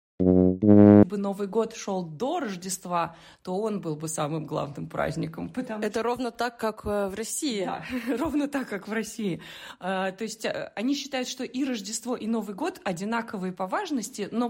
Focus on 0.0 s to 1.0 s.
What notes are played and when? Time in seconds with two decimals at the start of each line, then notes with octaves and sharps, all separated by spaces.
0.20 F#2
0.63 G#2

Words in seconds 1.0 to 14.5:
бы Новый год шел до Рождества, то он был бы самым главным праздником. Потому Это что... ровно так, как э, в России. Да, ровно так, как в России. Э, то есть они считают, что и Рождество, и Новый год одинаковые по важности, но